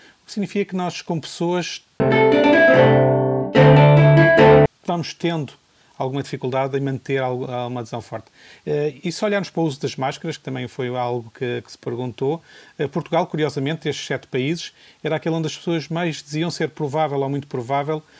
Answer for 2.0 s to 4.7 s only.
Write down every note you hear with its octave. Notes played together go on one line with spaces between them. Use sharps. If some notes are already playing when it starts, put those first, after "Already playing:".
Already playing: C2 C3 A3
A4
D4
D4
E4
C4
C2 C3 A3 D4
D2 D3 A3 C4
D4
E4
E4
D2 D3 A3 C4